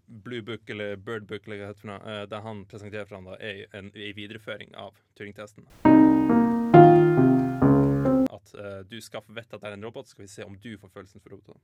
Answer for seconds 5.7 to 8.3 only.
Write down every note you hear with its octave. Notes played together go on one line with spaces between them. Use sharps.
C2 D#4
A#3
D#3 F4
C3
C#2
C4